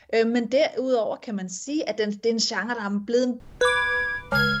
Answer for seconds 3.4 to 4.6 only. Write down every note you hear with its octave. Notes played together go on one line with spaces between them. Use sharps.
B4 D6 G#6
C#2 F6 G#6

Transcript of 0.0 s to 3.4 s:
Øhm, men derudover kan man sige, at den, det er en genre, der er blevet